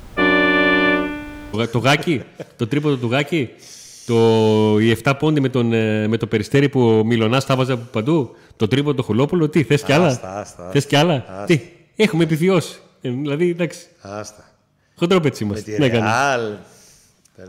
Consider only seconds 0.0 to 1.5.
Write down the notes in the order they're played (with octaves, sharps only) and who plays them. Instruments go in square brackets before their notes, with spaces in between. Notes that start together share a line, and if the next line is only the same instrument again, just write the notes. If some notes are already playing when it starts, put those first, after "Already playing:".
[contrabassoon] F#2 [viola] D4 [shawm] D5